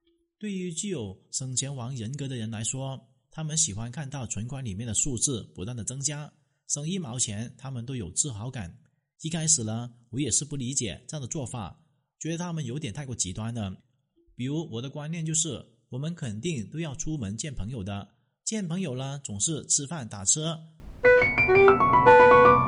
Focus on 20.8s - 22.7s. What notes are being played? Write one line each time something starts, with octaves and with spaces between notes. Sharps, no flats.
B4 B6
C#7
D7
F#4
G4 D7
E6
C#6
B5
B4 A5
B5
C#6
D6